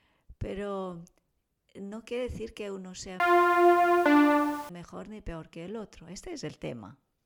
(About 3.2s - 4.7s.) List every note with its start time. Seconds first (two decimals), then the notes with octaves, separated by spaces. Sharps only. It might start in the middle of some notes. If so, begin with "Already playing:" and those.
Already playing: F4
4.06 D4